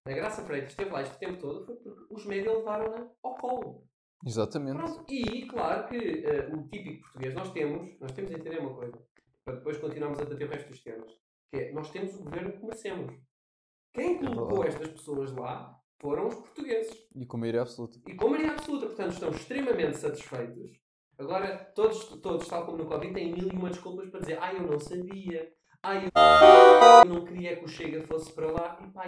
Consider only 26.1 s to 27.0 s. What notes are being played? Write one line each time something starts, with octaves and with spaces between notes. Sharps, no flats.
D#2 D#5 F5
D#4 F#4 G4
B4
A#3 B4 B5 D#6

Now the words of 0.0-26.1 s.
a Graça Freitas esteve lá este tempo todo foi porque os médias levaram-na ao colo. Exatamente. Pronto. E, claro que eh, o típico português, nós temos, nós temos a entender uma coisa, para depois continuarmos a debater o resto dos temas, que é, nós temos o governo que merecemos. Quem colocou verdade. estas pessoas lá foram os portugueses. E com maioria absoluta. E com maioria absoluta, portanto, estão extremamente satisfeitos. Agora, todos, todos, tal como no Covid, têm mil e uma desculpas para dizer ah, eu não sabia, ah, eu